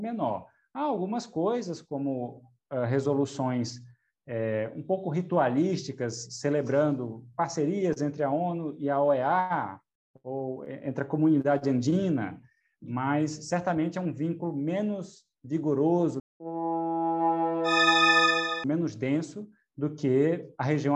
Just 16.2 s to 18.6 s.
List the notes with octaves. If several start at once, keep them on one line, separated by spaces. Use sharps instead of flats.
E3
D#6 A6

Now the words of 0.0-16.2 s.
menor. Há algumas coisas, como uh, resoluções é, um pouco ritualísticas, celebrando parcerias entre a ONU e a OEA, ou entre a comunidade andina, mas certamente é um vínculo menos vigoroso,